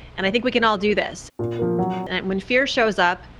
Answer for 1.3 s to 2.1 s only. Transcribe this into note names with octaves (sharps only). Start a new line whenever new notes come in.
A#2
F3 A#3
F#3